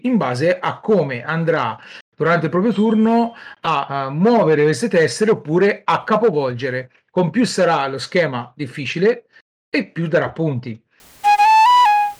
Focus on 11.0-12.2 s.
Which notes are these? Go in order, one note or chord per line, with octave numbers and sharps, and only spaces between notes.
G#5
G#5
A5
B5
G#5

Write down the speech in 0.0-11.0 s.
in base a come andrà durante il proprio turno a, a muovere queste tessere oppure a capovolgere. Con più sarà lo schema difficile e più darà punti.